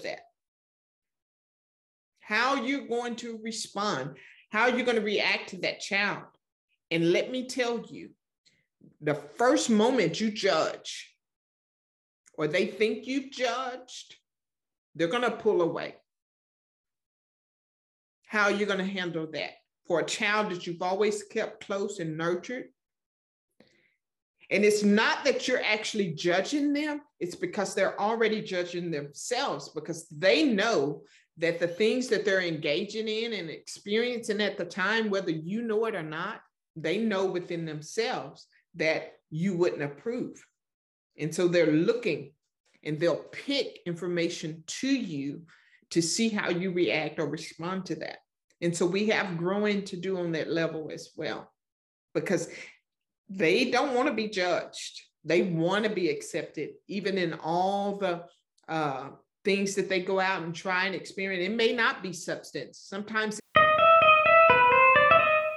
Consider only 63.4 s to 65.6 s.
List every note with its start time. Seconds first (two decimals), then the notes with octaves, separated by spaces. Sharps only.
63.56 D#5
63.78 E5
64.02 D#5
64.26 E5
64.50 B4
64.72 C5
64.96 D5
65.11 E5
65.19 D#5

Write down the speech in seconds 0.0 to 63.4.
that? How are you going to respond? How are you going to react to that child? And let me tell you, the first moment you judge or they think you've judged, they're going to pull away. How are you going to handle that? For a child that you've always kept close and nurtured, and it's not that you're actually judging them, it's because they're already judging themselves because they know that the things that they're engaging in and experiencing at the time, whether you know it or not, they know within themselves that you wouldn't approve. And so they're looking and they'll pick information to you to see how you react or respond to that. And so we have growing to do on that level as well, because they don't want to be judged. They want to be accepted, even in all the uh, things that they go out and try and experience. It may not be substance. Sometimes